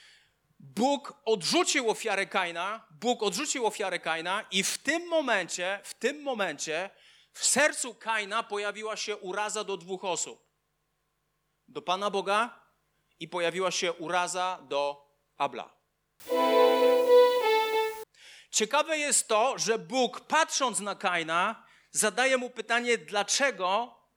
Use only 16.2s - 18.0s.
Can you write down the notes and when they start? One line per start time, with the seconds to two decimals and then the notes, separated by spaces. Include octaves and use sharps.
16.31 C4 E4 A4 B4
17.06 B4
17.44 A4